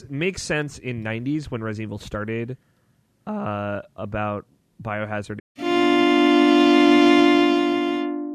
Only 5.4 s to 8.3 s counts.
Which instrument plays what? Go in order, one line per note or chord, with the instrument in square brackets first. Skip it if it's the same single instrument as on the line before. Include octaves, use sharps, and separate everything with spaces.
[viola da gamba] B3 D4 F4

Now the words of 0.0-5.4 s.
make sense in '90s when Resident Evil started uh, about biohazard